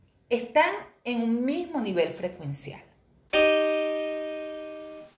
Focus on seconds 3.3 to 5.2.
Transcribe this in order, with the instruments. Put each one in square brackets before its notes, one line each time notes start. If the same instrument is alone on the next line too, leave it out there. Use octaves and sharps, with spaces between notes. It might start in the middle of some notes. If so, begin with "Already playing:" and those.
[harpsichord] D#4 G4 D#5 D#6